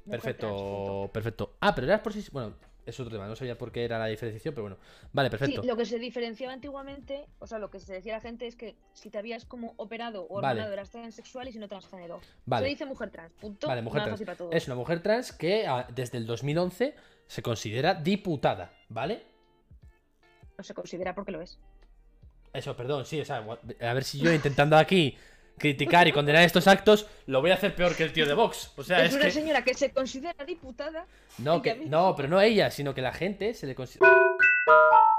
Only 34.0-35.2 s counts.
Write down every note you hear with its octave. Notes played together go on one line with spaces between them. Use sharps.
F#4 G4 E5 B5 F#6 D#7
F#6 G6 B6 E7
A#4 D#5 B5 D#6 F6
A5 A#5 E6